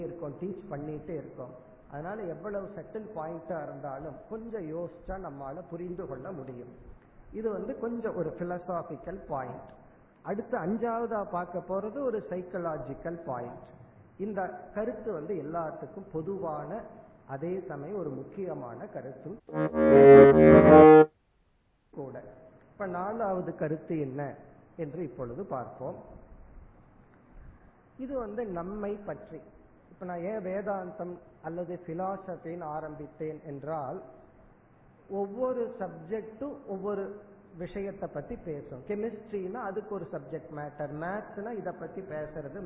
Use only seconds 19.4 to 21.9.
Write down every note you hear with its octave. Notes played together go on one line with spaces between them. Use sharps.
D#2
D#2
C#3
D#2
D#2
F2
D#3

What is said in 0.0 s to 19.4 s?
இருக்கோம் டீச் பண்ணிட்டே இருக்கோம். அதனால எவ்வளவு செட்டில் பாயிண்டா இருந்தாலும் கொஞ்சம் யோசிச்சா நம்மால புரிந்து கொள்ள முடியும். இது வந்து கொஞ்சம் ஒரு பிலசாபிக்கல் பாயிண்ட் அடுத்து அஞ்சாவதா பார்க்க போறது ஒரு சைக்கலாஜிக்கல் பாயிண்ட் இந்த கருத்து வந்து எல்லாத்துக்கும் பொதுவான அதே சமயம் ஒரு முக்கியமான கருத்தும்